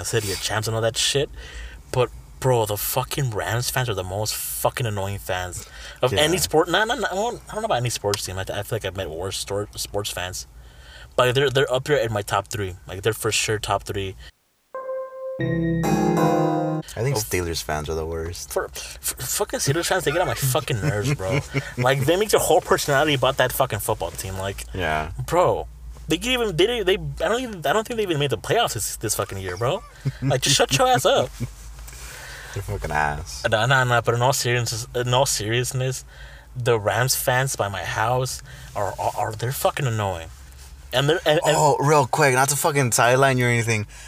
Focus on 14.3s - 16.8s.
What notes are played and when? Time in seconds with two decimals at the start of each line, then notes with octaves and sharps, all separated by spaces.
14.75 C5
15.39 C2 E3 A#6
15.84 D#3 F3 G#3
16.17 D#3 F4 B4 C5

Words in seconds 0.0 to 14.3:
city of champs and all that shit. But bro, the fucking Rams fans are the most fucking annoying fans of Yeah. any sport. Not, not, not, I don't I don't know about any sports team. I, I feel like I've met worse sports fans. But they're they're up there in my top three. Like they're for sure top three.